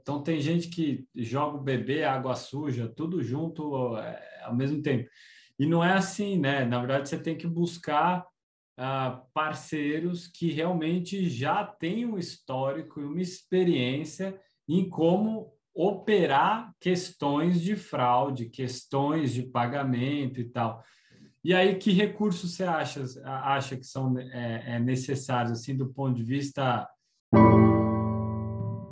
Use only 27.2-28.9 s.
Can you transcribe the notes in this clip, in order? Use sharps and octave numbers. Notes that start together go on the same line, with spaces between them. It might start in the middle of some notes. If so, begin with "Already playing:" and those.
F2 A2 G4 D5 B5 C#6